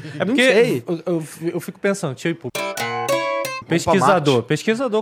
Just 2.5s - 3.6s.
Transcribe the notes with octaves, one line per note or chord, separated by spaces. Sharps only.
G3 E4
A#2 F#5
E4 C#5
C5